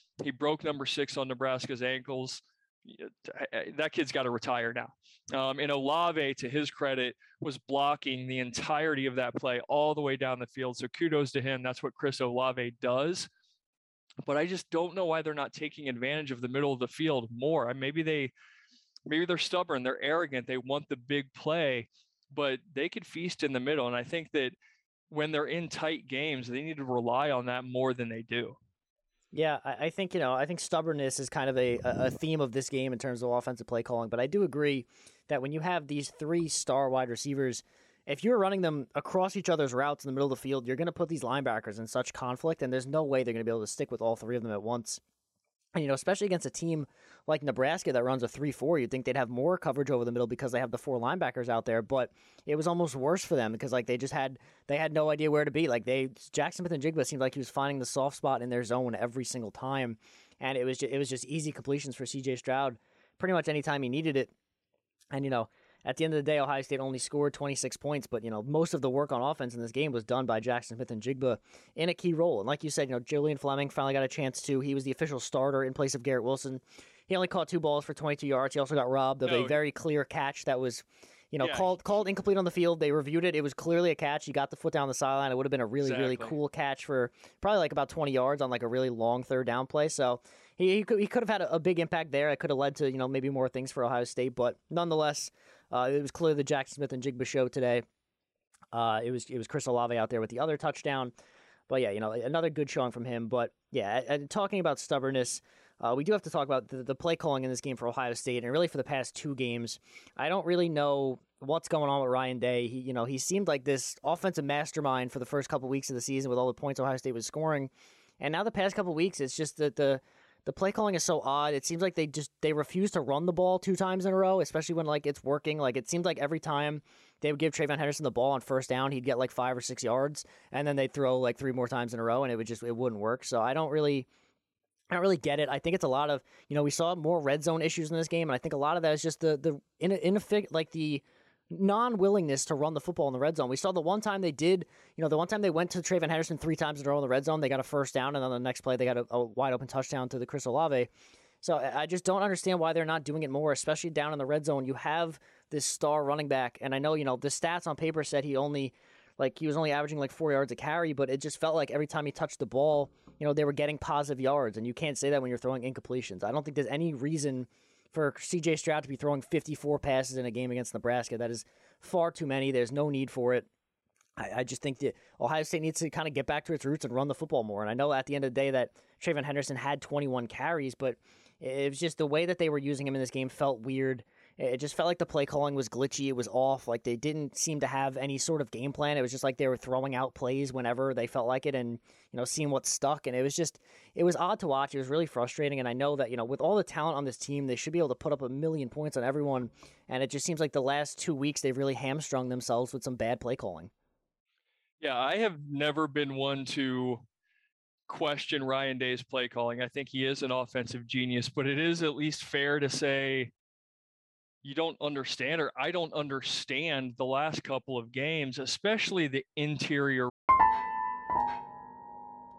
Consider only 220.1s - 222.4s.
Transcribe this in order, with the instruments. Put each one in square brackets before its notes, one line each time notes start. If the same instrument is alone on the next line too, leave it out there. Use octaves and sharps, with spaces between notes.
[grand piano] C6
A5 B5
B5
G#5 A#5